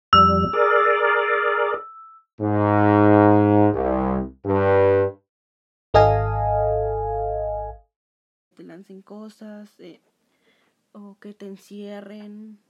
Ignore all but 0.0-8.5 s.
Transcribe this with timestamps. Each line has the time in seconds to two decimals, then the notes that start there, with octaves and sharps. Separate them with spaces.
0.13 F2 G3 E6
0.53 G#4 A#4 D5
2.41 G#2
3.74 C2
4.45 G2
5.94 G#1 A4 D#5 F5 G#5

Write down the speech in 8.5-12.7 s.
te lancen cosas eh, o que te encierren,